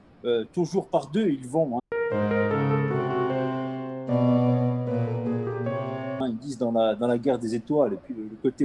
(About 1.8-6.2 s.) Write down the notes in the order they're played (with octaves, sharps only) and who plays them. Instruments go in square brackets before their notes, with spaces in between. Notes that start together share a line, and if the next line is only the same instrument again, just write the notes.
[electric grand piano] A#4
[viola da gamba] G#2 [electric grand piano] C5
[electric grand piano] A#4
[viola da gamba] C#3 [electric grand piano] A4
[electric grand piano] A4
[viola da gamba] C3 [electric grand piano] F#4
[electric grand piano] F#4
C5
[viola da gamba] B2 [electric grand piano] D5
[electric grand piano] D5
C#5
[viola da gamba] A#2 [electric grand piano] B4
[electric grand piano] A4
[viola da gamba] A#2 [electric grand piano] G#4
[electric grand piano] G4
[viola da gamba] C3 [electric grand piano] C#5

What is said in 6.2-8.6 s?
Hein, ils disent dans la, dans la guerre des étoiles, et puis le, le côté